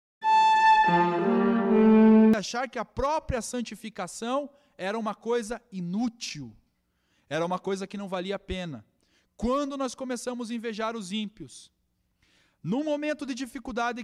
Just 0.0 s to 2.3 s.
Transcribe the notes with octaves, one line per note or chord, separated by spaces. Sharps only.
A5
F3
G3 A#3
A3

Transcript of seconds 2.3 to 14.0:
achar que a própria santificação era uma coisa inútil, era uma coisa que não valia a pena. Quando nós começamos a invejar os ímpios, No momento de dificuldade